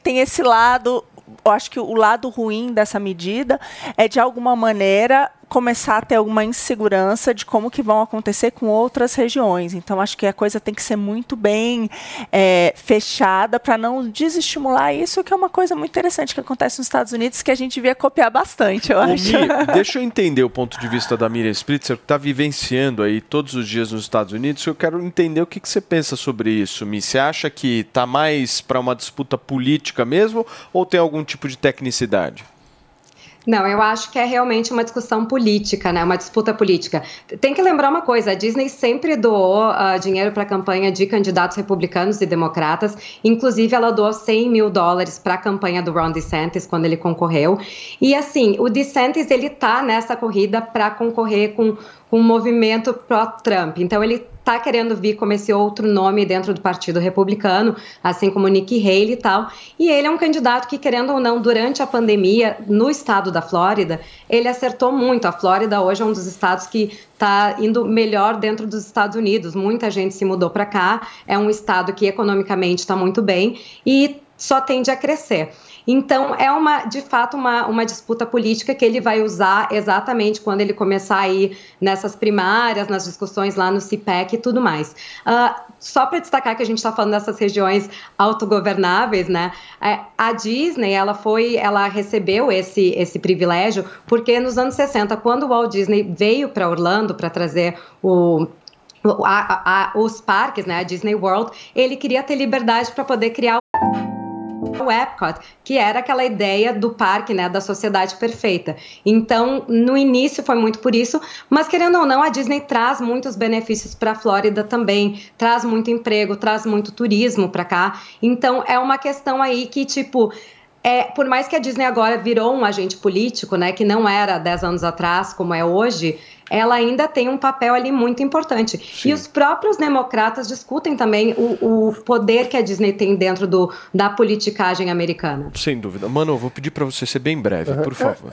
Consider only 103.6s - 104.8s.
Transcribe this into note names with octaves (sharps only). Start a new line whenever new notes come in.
A5
A2 G3 C4 G5 A#5
A2 A3 C4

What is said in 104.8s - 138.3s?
o Epcot, que era aquela ideia do parque, né, da sociedade perfeita. Então, no início foi muito por isso, mas querendo ou não, a Disney traz muitos benefícios para a Flórida também, traz muito emprego, traz muito turismo para cá. Então, é uma questão aí que tipo é, por mais que a Disney agora virou um agente político, né, que não era 10 anos atrás, como é hoje, ela ainda tem um papel ali muito importante. Sim. E os próprios democratas discutem também o, o, poder que a Disney tem dentro do, da politicagem americana. Sem dúvida. Mano, eu vou pedir para você ser bem breve, uhum. por favor.